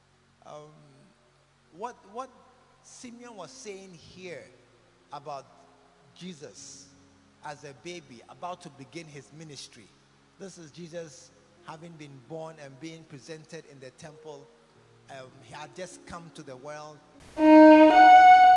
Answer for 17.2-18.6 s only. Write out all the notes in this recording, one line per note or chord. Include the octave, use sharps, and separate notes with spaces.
D#4
F#5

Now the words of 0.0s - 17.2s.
Um, what, what Simeon was saying here about Jesus as a baby about to begin his ministry. This is Jesus having been born and being presented in the temple. Um, he had just come to the world